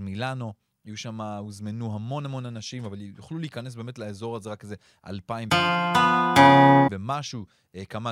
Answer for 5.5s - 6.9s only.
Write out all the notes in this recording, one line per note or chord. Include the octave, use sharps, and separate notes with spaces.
F3
B3
C#3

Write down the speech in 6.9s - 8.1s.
ומשהו, אה, כמה